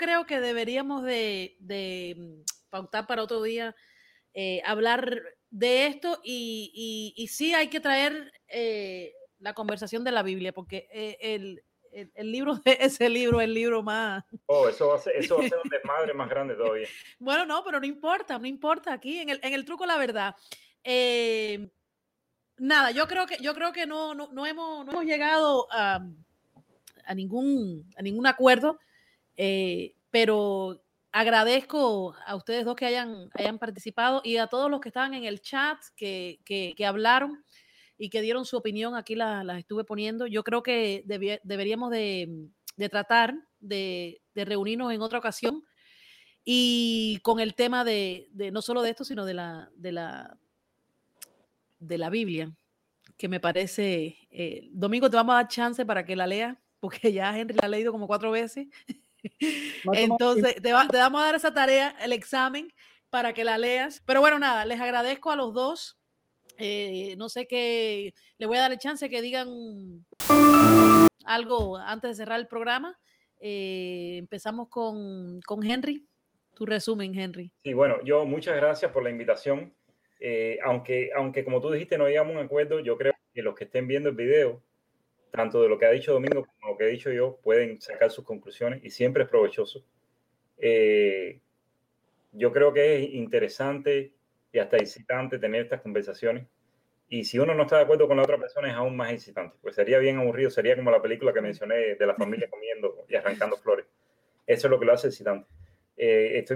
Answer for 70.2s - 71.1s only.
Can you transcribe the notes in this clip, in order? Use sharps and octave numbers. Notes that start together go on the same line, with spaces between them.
D4 D6
E6
A2
D6
E3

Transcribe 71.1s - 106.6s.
algo antes de cerrar el programa. Eh, empezamos con, con, Henry. Tu resumen, Henry. Sí, bueno, yo muchas gracias por la invitación. Eh, aunque, aunque como tú dijiste, no llegamos a un acuerdo, yo creo que los que estén viendo el video, tanto de lo que ha dicho Domingo como lo que he dicho yo, pueden sacar sus conclusiones y siempre es provechoso. Eh, yo creo que es interesante y hasta excitante tener estas conversaciones. Y si uno no está de acuerdo con la otra persona, es aún más excitante. Pues sería bien aburrido, sería como la película que mencioné de la familia comiendo y arrancando flores. Eso es lo que lo hace excitante. Eh, estoy